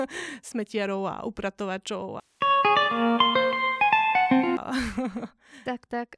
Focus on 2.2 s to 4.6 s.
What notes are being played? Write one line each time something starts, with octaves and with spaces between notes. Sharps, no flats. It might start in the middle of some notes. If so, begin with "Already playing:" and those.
C#5
G#4
D5
A#3
C6
C5
C6
G#5
A5
F#5
C4
F4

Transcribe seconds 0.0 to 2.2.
smetiarov a upratovačov.